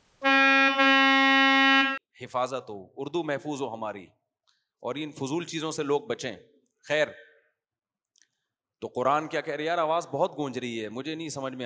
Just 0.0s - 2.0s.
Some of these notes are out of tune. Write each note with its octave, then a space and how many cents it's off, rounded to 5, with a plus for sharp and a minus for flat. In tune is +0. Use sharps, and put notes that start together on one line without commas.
C#4 -40
C#4 -45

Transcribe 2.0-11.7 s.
حفاظت ہو اردو محفوظ ہو ہماری اور ان فضول چیزوں سے لوگ بچیں خیر تو قرآن کیا کہہ رہے یار آواز بہت گونج رہی ہے مجھے نہیں سمجھ میں